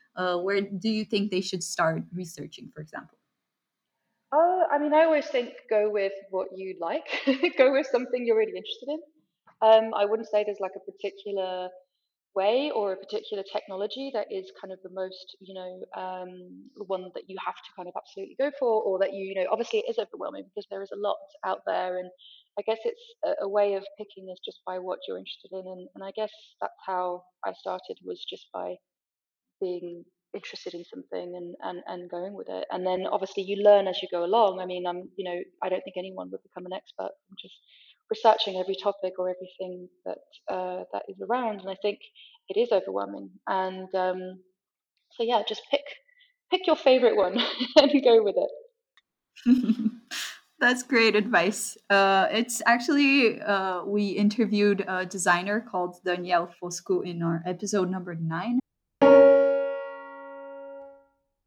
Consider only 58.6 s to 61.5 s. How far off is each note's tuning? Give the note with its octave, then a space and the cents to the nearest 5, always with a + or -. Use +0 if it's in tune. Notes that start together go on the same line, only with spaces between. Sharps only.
C#4 -5 A#4 +0